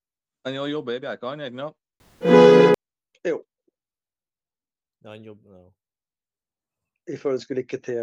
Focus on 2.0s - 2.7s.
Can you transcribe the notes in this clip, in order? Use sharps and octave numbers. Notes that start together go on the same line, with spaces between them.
D3 F3 B3 G#4 B4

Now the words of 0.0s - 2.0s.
Han jobber i Bjerka, han er